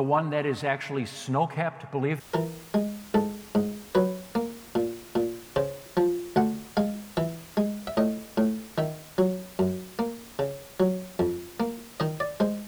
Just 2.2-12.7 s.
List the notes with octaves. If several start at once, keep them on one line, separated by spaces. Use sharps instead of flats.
E3 A#4
G#3
G#2 A4
G#2
F#3 B4
A#3
A#2
A#2
C#3 C5
F3
D2 F#5
G#3 F5
E3 E5
G#3
E5
A2 D#5
A2
D#3 E5
F#3
F#2
A#3
C#3
F#3
F2
A#3
D#3 D#5
D5
G#3 C5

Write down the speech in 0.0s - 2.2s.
one that is actually snow capped? Believe